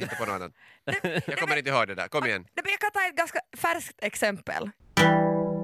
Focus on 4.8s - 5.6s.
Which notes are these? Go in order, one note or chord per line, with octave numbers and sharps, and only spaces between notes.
E3 G3